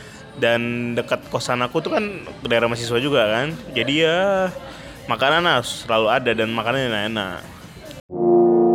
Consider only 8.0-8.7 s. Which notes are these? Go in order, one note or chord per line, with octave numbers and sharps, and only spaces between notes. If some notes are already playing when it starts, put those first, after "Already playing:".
F2 D3 F3 A#3 F4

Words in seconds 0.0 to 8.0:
Dan dekat kosan aku tuh kan daerah mahasiswa juga kan. Jadi ya makanan harus selalu ada dan makanannya enak-enak